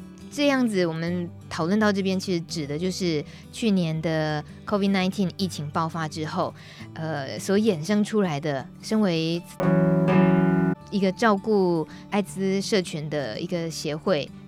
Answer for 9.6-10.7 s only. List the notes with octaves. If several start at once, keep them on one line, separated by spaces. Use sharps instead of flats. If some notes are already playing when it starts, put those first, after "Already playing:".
Already playing: F#2 E3 C#5
F#2 E3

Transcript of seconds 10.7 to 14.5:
一个照顾艾滋社群的一个协会，